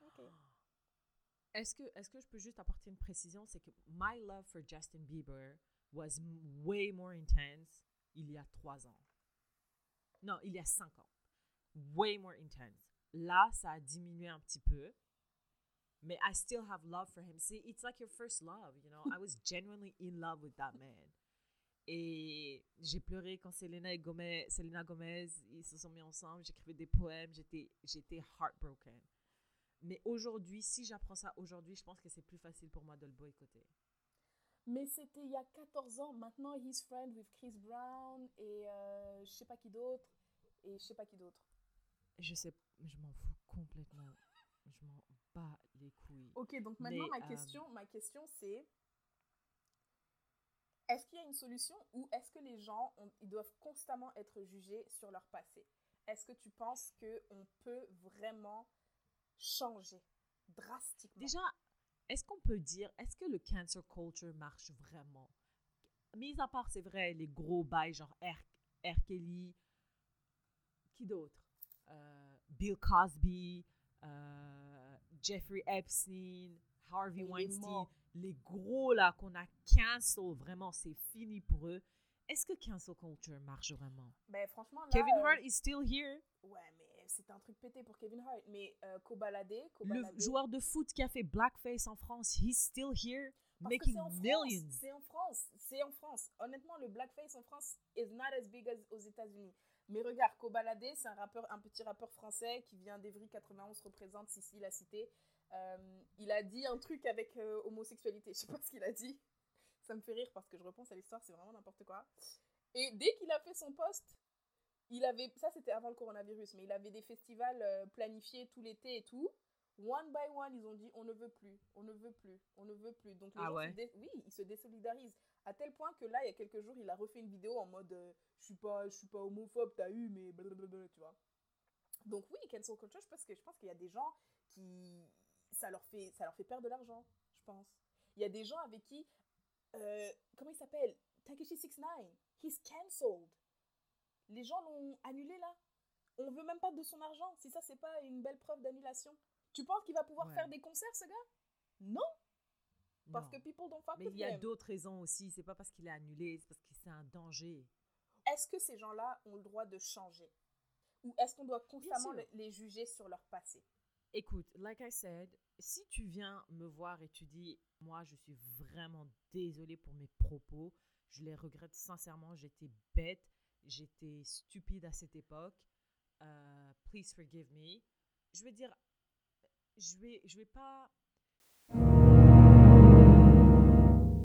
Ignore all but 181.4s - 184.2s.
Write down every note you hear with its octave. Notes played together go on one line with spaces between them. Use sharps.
C#2 G2 A#2 D#3 E3 A#3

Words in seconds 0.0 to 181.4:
Ok. Est-ce que, est que je peux juste apporter une précision? C'est que my love for Justin Bieber was way more intense il y a trois ans. Non, il y a cinq ans. Way more intense. Là, ça a diminué un petit peu. Mais I still have love for him. See, it's like your first love, you know? I was genuinely in love with that man. Et j'ai pleuré quand Selena, et Gomez, Selena Gomez, ils se sont mis ensemble. J'écrivais des poèmes. J'étais, j'étais heartbroken. Mais aujourd'hui, si j'apprends ça aujourd'hui, je pense que c'est plus facile pour moi de le boycotter. Mais c'était il y a 14 ans. Maintenant, he's friend with Chris Brown et euh, je sais pas qui d'autre. Et je sais pas qui d'autre. Je sais, je m'en fous complètement. Je m'en bats les couilles. Ok, donc maintenant, Mais, ma euh, question, ma question c'est est-ce qu'il y a une solution ou est-ce que les gens ont- ils doivent constamment être jugés sur leur passé? Est-ce que tu penses qu'on peut vraiment changer drastiquement? Déjà, est-ce qu'on peut dire, est-ce que le cancer culture marche vraiment? Mis à part, c'est vrai, les gros bails genre R. R. Kelly, qui d'autre? Euh, Bill Cosby, euh, Jeffrey Epstein, Harvey Weinstein, les gros là qu'on a cancel, vraiment, c'est fini pour eux. Est-ce que cancel culture marche vraiment? Ben franchement, là, Kevin euh, Hart is still here. Ouais, mais c'est un truc pété pour Kevin Hart. Mais euh, Kobalade, Le joueur de foot qui a fait blackface en France, he's still here, Parce making c'est en France. millions. C'est en France. C'est en France. Honnêtement, le blackface en France is not as big as aux États-Unis. Mais regarde, Kobalade, c'est un rappeur, un petit rappeur français qui vient d'Evry 91, représente Sissi, la cité. Euh, il a dit un truc avec euh, homosexualité. Je sais pas ce qu'il a dit. Ça me fait rire parce que je repense à l'histoire, c'est vraiment n'importe quoi. Et dès qu'il a fait son poste, il avait, ça c'était avant le coronavirus, mais il avait des festivals euh, planifiés tout l'été et tout. One by one, ils ont dit on ne veut plus, on ne veut plus, on ne veut plus. Donc les Ah gens ouais se dé- oui, ils se désolidarisent à tel point que là, il y a quelques jours, il a refait une vidéo en mode euh, je suis pas, je suis pas homophobe, t'as eu, mais blablabla, tu vois. Donc oui, cancel culture, pense que je pense qu'il y a des gens qui ça leur fait ça leur fait perdre de l'argent, je pense. Il y a des gens avec qui euh, comment il s'appelle? Takeshi 69, he's cancelled. Les gens l'ont annulé là. On veut même pas de son argent. Si ça c'est pas une belle preuve d'annulation. Tu penses qu'il va pouvoir Ouais. faire des concerts ce gars? Non, parce Non. que people don't fuck Mais il y a d'autres raisons aussi. C'est pas parce qu'il est annulé, c'est parce que c'est un danger. Est-ce que ces gens-là ont le droit de changer? Ou est-ce qu'on doit constamment le- les juger sur leur passé? Écoute, like I said, si tu viens me voir et tu dis, moi, je suis vraiment désolée pour mes propos, je les regrette sincèrement, j'étais bête, j'étais stupide à cette époque, euh, please forgive me. Je vais dire, je vais, je vais pas,